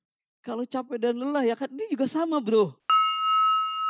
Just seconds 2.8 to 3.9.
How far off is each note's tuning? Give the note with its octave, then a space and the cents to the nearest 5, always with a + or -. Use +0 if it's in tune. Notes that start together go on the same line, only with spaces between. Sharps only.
E6 -40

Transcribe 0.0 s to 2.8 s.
Kalau capek dan lelah ya kan ini juga sama bro.